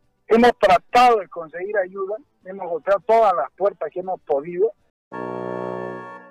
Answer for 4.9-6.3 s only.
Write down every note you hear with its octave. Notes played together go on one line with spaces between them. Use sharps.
B1 A#4 C#5 A5